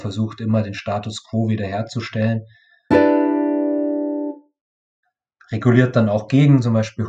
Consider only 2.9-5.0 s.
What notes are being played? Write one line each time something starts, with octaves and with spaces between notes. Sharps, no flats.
D4 E4 G4 A#4 B4 D5